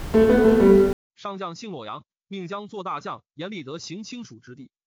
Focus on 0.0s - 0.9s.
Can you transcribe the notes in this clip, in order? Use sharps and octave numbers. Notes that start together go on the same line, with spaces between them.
A3
B3
A3
G3